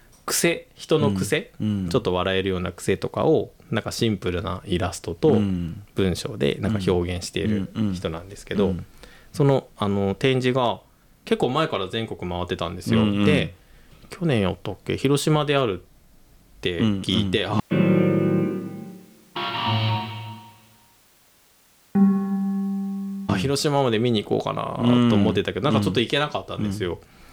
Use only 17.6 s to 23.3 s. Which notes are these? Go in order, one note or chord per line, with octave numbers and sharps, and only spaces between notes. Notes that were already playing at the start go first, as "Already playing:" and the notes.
A2 D#3 F#3 G3 C4
C#3 G3 F4
A#2 E3
A2 F#4 A#4
G3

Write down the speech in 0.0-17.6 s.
癖人の癖、うん。ちょっと笑えるような癖とかをなんかシンプルなイラストとうん。文章でなんか表現しているうん。人なんですけど、うん。そのあの展示が結構前から全国回ってたんですよ。うんうん。で去年やったっけ？広島であるって聞いて、うんうん。